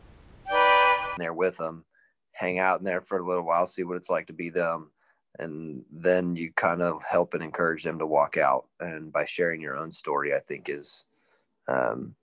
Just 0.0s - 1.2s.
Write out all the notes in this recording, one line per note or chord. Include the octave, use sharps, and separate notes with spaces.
D#4 B4 D5 G5